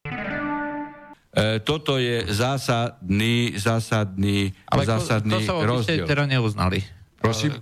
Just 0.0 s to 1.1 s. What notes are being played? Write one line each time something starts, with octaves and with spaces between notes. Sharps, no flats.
D3
B3
G#3
G3
D4